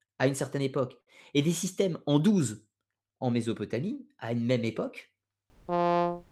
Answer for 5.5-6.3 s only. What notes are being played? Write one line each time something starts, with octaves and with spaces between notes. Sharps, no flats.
F3